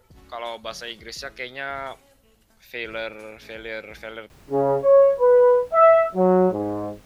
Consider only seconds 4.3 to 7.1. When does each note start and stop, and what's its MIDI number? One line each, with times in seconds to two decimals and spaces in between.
4.50 4.76 49
4.83 5.12 73
5.19 5.58 71
5.73 6.04 76
6.15 6.47 54
6.52 6.89 44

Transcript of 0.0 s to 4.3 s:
kalau bahasa Inggrisnya kayaknya failure failure failure